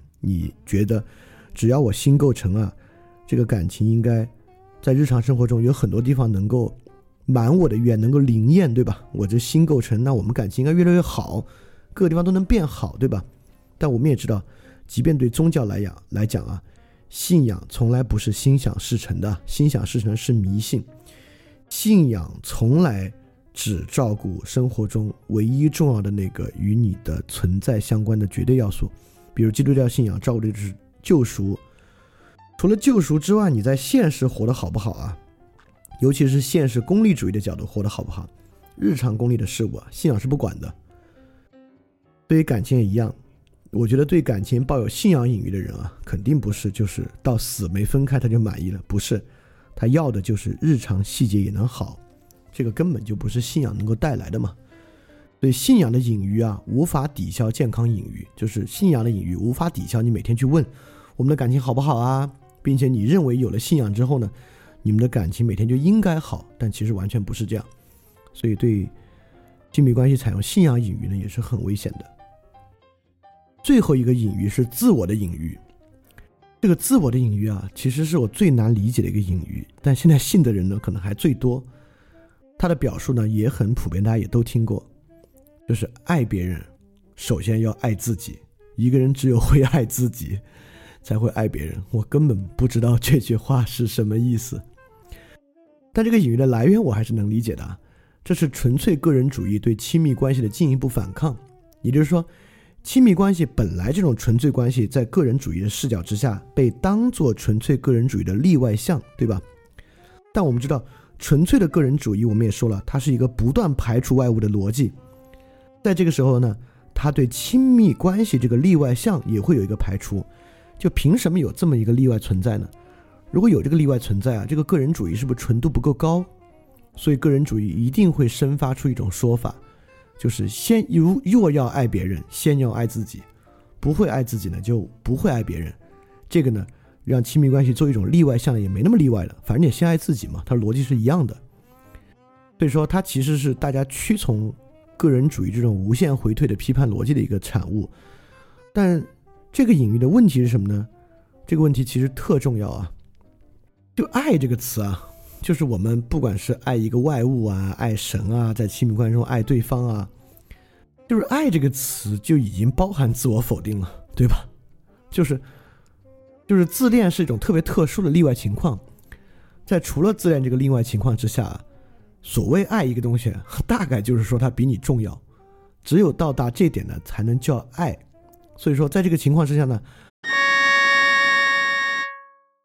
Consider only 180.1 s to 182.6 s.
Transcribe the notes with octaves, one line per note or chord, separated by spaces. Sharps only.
C#5 A#6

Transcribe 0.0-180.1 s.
你觉得，只要我心够诚啊，这个感情应该在日常生活中有很多地方能够满我的愿，能够灵验，对吧？我这心够诚，那我们感情应该越来越好，各个地方都能变好，对吧？但我们也知道，即便对宗教来讲来讲啊，信仰从来不是心想事成的，心想事成是迷信，信仰从来只照顾生活中唯一重要的那个与你的存在相关的绝对要素。比如基督教信仰照顾的就是救赎，除了救赎之外，你在现实活得好不好啊？尤其是现实功利主义的角度活得好不好？日常功利的事物啊，信仰是不管的。对于感情也一样，我觉得对感情抱有信仰隐喻的人啊，肯定不是就是到死没分开他就满意了，不是，他要的就是日常细节也能好，这个根本就不是信仰能够带来的嘛。对信仰的隐喻啊，无法抵消健康隐喻，就是信仰的隐喻无法抵消你每天去问我们的感情好不好啊，并且你认为有了信仰之后呢，你们的感情每天就应该好，但其实完全不是这样。所以对亲密关系采用信仰隐喻呢，也是很危险的。最后一个隐喻是自我的隐喻，这个自我的隐喻啊，其实是我最难理解的一个隐喻，但现在信的人呢，可能还最多。他的表述呢，也很普遍，大家也都听过。就是爱别人，首先要爱自己。一个人只有会爱自己，才会爱别人。我根本不知道这句话是什么意思，但这个隐喻的来源我还是能理解的。这是纯粹个人主义对亲密关系的进一步反抗。也就是说，亲密关系本来这种纯粹关系，在个人主义的视角之下，被当做纯粹个人主义的例外项，对吧？但我们知道，纯粹的个人主义，我们也说了，它是一个不断排除外物的逻辑。在这个时候呢，他对亲密关系这个例外项也会有一个排除，就凭什么有这么一个例外存在呢？如果有这个例外存在啊，这个个人主义是不是纯度不够高？所以个人主义一定会生发出一种说法，就是先如若要爱别人，先要爱自己，不会爱自己呢，就不会爱别人。这个呢，让亲密关系做一种例外项也没那么例外了，反正也先爱自己嘛，它逻辑是一样的。所以说，它其实是大家屈从。个人主义这种无限回退的批判逻辑的一个产物，但这个隐喻的问题是什么呢？这个问题其实特重要啊！就“爱”这个词啊，就是我们不管是爱一个外物啊，爱神啊，在亲密关系中爱对方啊，就是“爱”这个词就已经包含自我否定了，对吧？就是，就是自恋是一种特别特殊的例外情况，在除了自恋这个例外情况之下。所谓爱一个东西，大概就是说它比你重要，只有到达这点呢，才能叫爱。所以说，在这个情况之下呢，